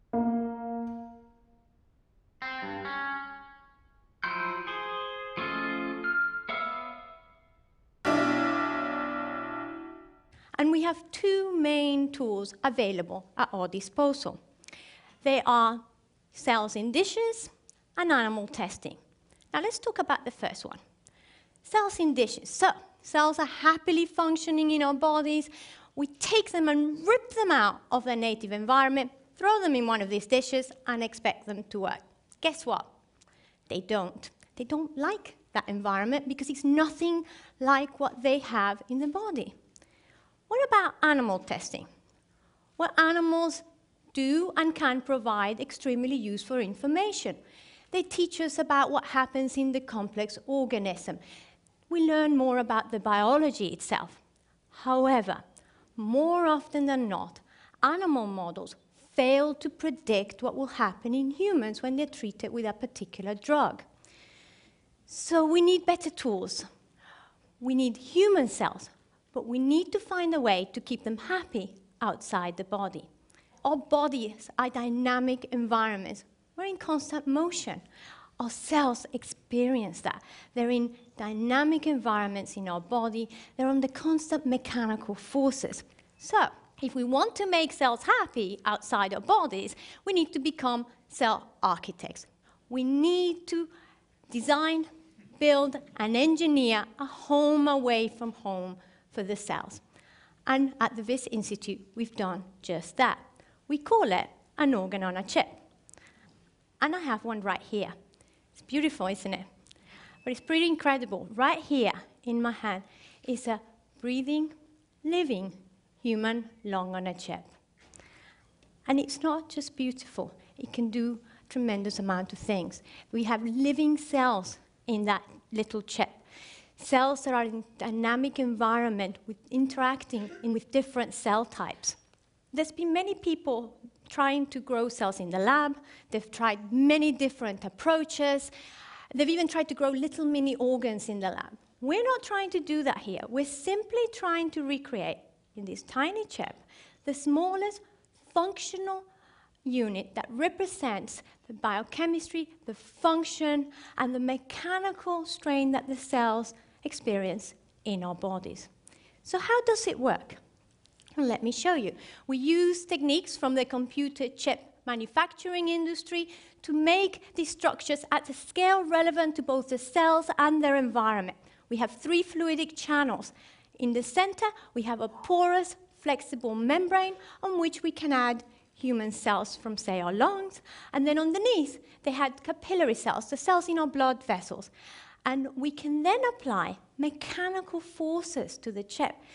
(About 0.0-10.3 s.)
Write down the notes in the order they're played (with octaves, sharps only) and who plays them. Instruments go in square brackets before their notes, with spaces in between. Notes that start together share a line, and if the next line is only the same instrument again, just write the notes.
[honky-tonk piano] A#3
[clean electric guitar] C4
G2
C#4
[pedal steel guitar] F3 F#3 E4 C6 G6
G#4 C5
F3 A3 C#4 F4 D#5
F6
B3 C#5 E5 F5 E6
[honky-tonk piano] B1 D4 E4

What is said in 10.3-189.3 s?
And we have two main tools available at our disposal. They are cells in dishes, and animal testing. Now let's talk about the first one. Cells in dishes. So, cells are happily functioning in our bodies. We take them and rip them out of their native environment, throw them in one of these dishes, and expect them to work. Guess what? They don't. They don't like that environment because it's nothing like what they have in the body. What about animal testing? Well, animals do and can provide extremely useful information. They teach us about what happens in the complex organism. We learn more about the biology itself. However, more often than not, animal models fail to predict what will happen in humans when they're treated with a particular drug. So we need better tools. We need human cells, but we need to find a way to keep them happy outside the body. Our bodies are dynamic environments. We're in constant motion. Our cells experience that. They're in dynamic environments in our body. They're under constant mechanical forces. So, if we want to make cells happy outside our bodies, we need to become cell architects. We need to design, build, and engineer a home away from home for the cells. And at the Wyss Institute, we've done just that. We call it an organ on a chip. And I have one right here. It's beautiful, isn't it? But it's pretty incredible. Right here in my hand is a breathing, living human lung on a chip. And it's not just beautiful, it can do tremendous amount of things. We have living cells in that little chip. Cells that are in dynamic environment with interacting in, with different cell types. There's been many people trying to grow cells in the lab. They've tried many different approaches. They've even tried to grow little mini organs in the lab. We're not trying to do that here. We're simply trying to recreate, in this tiny chip, the smallest functional unit that represents the biochemistry, the function, and the mechanical strain that the cells experience in our bodies. So how does it work? Let me show you. We use techniques from the computer chip manufacturing industry to make these structures at a scale relevant to both the cells and their environment. We have three fluidic channels. In the center, we have a porous, flexible membrane on which we can add human cells from, say, our lungs. And then underneath, they had capillary cells, the cells in our blood vessels. And we can then apply mechanical forces to the chip